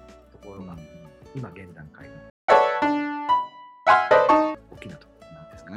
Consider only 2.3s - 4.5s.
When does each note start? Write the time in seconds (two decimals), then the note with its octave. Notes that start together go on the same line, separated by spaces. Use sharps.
2.48 A4 B4 C#5 D5 E5 F#5
2.82 D4
3.29 B5
3.87 E5 F#5 G#5 C6 F6
4.11 A4 B4 C5 D5 D#5
4.29 D#4 A5 C#6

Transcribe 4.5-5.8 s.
大きなところなんですかね。